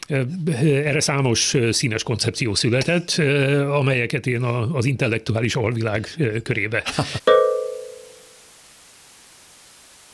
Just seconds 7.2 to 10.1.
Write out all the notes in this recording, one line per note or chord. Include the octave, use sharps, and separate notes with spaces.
A4 B4 C5 D#5 D6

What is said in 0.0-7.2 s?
Erre számos színes koncepció született, amelyeket én az intellektuális alvilág körébe